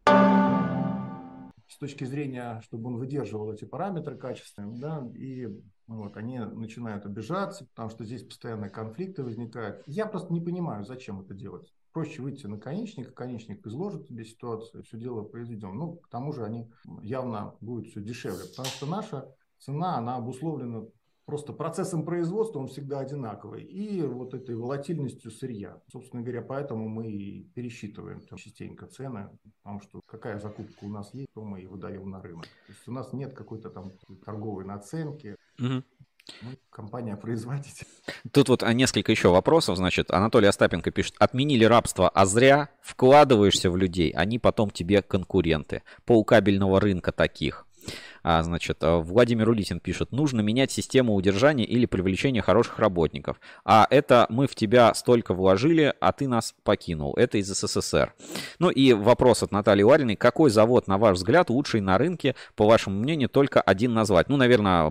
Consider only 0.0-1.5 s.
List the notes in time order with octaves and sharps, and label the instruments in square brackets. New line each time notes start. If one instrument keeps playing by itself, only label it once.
[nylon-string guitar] B2 G3 C4 [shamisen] D4
[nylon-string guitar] C3 F3 A#3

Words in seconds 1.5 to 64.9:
с точки зрения, чтобы он выдерживал эти параметры качественные, да, и вот, они начинают обижаться, потому что здесь постоянные конфликты возникают. Я просто не понимаю, зачем это делать проще выйти на конечник, конечник изложит тебе ситуацию, все дело произведем. Ну, к тому же они явно будут все дешевле, потому что наша цена, она обусловлена просто процессом производства, он всегда одинаковый, и вот этой волатильностью сырья. Собственно говоря, поэтому мы и пересчитываем там, частенько цены, потому что какая закупка у нас есть, то мы и выдаем на рынок. То есть у нас нет какой-то там торговой наценки. Угу. Мы компания-производитель. Тут вот а, несколько еще вопросов. Значит, Анатолий Остапенко пишет. Отменили рабство, а зря вкладываешься в людей. Они потом тебе конкуренты. Полкабельного рынка таких. А, значит, э, Владимир Улитин пишет, нужно менять систему удержания или привлечения хороших работников. А это мы в тебя столько вложили, а ты нас покинул. Это из СССР. Ну и вопрос от Натальи Лариной. Какой завод, на ваш взгляд, лучший на рынке, по вашему мнению, только один назвать? Ну, наверное,